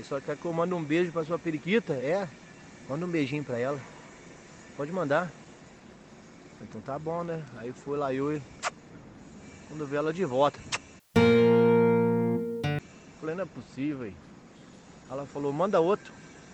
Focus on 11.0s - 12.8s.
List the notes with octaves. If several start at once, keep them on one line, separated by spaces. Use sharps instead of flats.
A#2 F3 A#3 A#4
D3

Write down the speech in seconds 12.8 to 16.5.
Falei, não é possível, véi. Ela falou, manda outro.